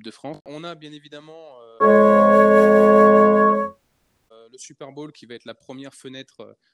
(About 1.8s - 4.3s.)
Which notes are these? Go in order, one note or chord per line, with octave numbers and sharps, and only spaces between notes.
F2 G#3 C#5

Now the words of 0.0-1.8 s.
de France. On a bien évidemment